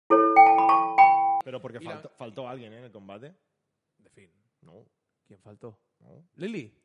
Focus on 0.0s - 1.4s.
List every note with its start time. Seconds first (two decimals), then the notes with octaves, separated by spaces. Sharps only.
0.10 E4 A4 C#5
0.36 G5
0.46 A5
0.58 B5
0.69 A5 C#6
0.98 G5 B5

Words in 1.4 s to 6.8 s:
Pero porque y la- faltó, faltó alguien ¿eh? en el combate. De fin. No, ¿Quién faltó? no. ¿Lily?